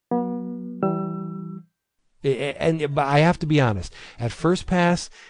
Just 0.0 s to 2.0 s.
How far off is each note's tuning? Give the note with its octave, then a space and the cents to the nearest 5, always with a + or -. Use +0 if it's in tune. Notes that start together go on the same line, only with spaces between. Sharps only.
F#3 +0 B3 -40
E3 +0 G3 -25 E6 +25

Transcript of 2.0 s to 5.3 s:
And but I have to be honest. At first pass,